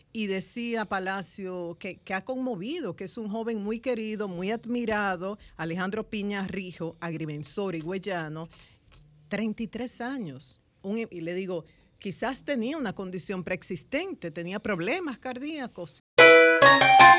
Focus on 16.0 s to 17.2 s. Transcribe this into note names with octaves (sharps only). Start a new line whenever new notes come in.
E4 B4
C#4 A#5
G5
F4 G5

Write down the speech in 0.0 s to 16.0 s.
y decía Palacio que, ha conmovido, que es un joven muy querido, muy admirado, Alejandro Piña Rijo, agrimensor higüeyano, 33 años. Y le digo, quizás tenía una condición preexistente, tenía problemas cardíacos.